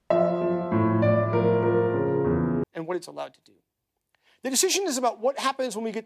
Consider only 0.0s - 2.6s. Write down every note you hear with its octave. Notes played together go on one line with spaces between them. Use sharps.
F3 E5
F3
A2
A2 D5
F3 A#4
F3 A#4
C#3
E2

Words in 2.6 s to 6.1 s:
and what it's allowed to do. The decision is about what happens when we get